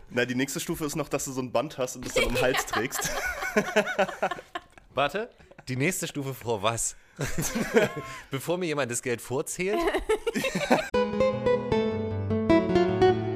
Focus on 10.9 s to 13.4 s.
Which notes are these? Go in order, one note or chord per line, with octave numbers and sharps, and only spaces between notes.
G#3 B4
G#3
C5
B2
B4
G#3
A3 A4
G2
G2
A3
F#3 E4
F#3
F4
A2
F#4
A2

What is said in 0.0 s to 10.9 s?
na, die nächste Stufe ist noch, dass du so ein Band hast und das dann um den Hals trägst. Warte, die nächste Stufe vor was? Bevor mir jemand das Geld vorzählt?